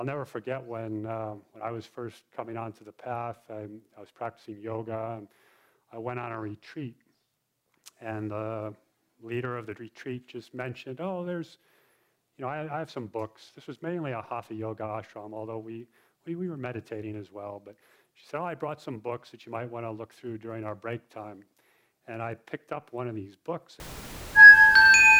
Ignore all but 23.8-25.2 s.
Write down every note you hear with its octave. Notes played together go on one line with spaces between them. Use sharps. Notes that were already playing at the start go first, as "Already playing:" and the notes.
A5 G#6
G6
A5 G6
D#7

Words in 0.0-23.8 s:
never forget when, uh, when I was first coming onto the path, I, I was practicing yoga, and I went on a retreat. And the leader of the retreat just mentioned, oh, there's, you know, I, I have some books. This was mainly a Hatha Yoga ashram, although we, we, we were meditating as well. But she said, oh, I brought some books that you might want to look through during our break time. And I picked up one of these books,